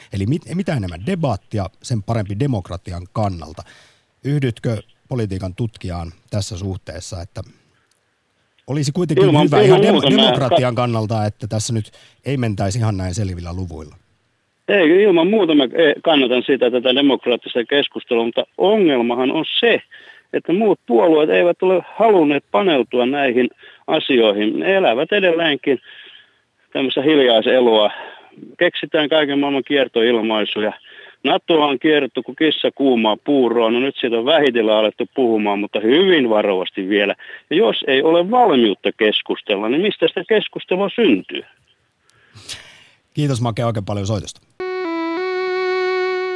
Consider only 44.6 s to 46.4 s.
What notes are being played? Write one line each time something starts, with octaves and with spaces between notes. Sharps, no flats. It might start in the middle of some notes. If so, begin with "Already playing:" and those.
Already playing: F#4
E4
F#4